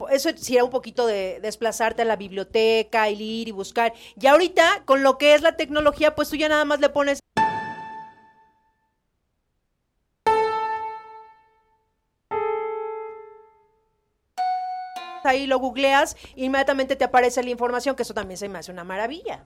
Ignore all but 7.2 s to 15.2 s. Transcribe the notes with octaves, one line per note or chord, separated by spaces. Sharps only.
A5
A4
G#4 A4
F#5
F4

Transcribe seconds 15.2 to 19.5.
ahí, lo googleas, inmediatamente te aparece la información, que eso también se me hace una maravilla.